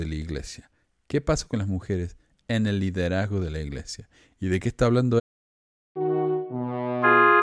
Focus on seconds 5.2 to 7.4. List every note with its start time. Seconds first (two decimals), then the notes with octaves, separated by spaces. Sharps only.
5.96 D#3 F#4
6.51 B2
7.03 F4 G#4